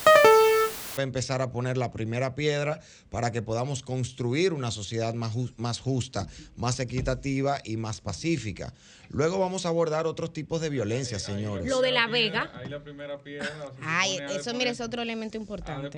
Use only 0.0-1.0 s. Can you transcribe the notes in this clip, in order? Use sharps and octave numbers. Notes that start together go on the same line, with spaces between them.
D#5
D5
A4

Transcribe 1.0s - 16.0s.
va a empezar a poner la primera piedra para que podamos construir una sociedad más, más justa, más equitativa y más pacífica. Luego vamos a abordar otros tipos de violencia, señores. Lo de La Vega. Ahí la primera piedra. Ay, eso mira, es otro elemento Ha de, importante.